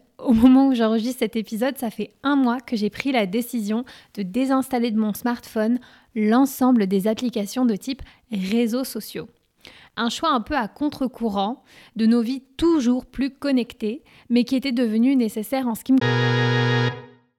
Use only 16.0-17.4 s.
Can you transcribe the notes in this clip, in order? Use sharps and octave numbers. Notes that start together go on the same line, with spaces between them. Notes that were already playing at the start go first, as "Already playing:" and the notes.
B2 G#4 A#4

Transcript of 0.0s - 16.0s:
Au moment où j'enregistre cet épisode, ça fait un mois que j'ai pris la décision de désinstaller de mon smartphone l'ensemble des applications de type réseaux sociaux. Un choix un peu à contre-courant de nos vies toujours plus connectées, mais qui était devenu nécessaire en ce qui me